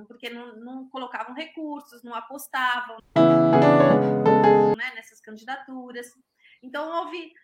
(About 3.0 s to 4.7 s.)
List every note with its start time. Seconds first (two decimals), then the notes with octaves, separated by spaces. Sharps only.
3.16 C#3 E3 B3 E4
3.52 C#3 E3 B3 G#4
3.62 D4
3.80 C#5
3.90 C#3 G#3 B3
4.26 C#3 G#3 B3 A4
4.44 G#4